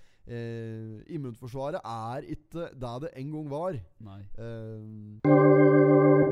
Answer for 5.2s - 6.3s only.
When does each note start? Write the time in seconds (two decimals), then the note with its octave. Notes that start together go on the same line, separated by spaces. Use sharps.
5.25 D3 D4 G4 C5